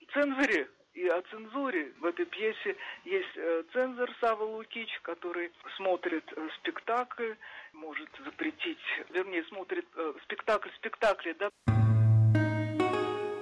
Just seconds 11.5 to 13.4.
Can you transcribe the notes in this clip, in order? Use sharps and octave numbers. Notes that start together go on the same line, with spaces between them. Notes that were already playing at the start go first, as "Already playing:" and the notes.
A2
D#4
F#4
G#4